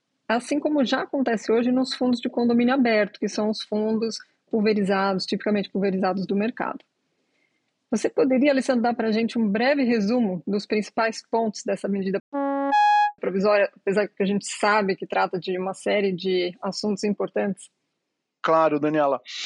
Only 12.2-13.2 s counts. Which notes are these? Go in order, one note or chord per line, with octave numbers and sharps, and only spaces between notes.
C#4
G#5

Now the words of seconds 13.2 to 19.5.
provisória, apesar que a gente sabe que trata de uma série de assuntos importantes? Claro, Daniela.